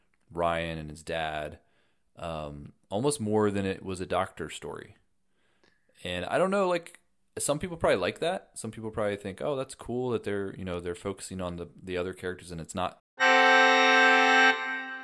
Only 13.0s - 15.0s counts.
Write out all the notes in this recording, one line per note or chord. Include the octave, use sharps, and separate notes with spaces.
C4 G4 A4 C5 F#5 A#6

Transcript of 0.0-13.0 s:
Ryan and his dad, um, almost more than it was a Doctor story. And I don't know, like some people probably like that. Some people probably think, oh, that's cool that they're you know they're focusing on the the other characters, and it's not.